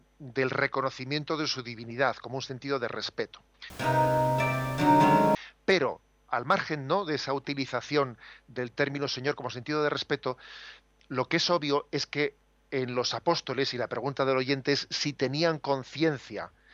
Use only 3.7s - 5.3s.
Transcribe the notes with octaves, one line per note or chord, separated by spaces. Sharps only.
C3 A#3 D#4 B4
G4 D5 E5
D3 F#3 D#4
D#3 G#3 A3 C4 C#4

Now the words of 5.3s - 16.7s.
Pero, al margen ¿no? de esa utilización del término Señor como sentido de respeto, lo que es obvio es que en los apóstoles, y la pregunta del oyente es si tenían conciencia